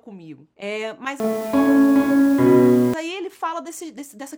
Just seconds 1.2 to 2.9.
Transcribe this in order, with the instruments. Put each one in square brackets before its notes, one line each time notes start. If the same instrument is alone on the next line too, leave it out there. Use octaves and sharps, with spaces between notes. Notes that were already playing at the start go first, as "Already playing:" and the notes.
Already playing: [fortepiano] A3
C#4
C#4
B2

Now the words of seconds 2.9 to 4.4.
aí ele fala desse, desse, dessa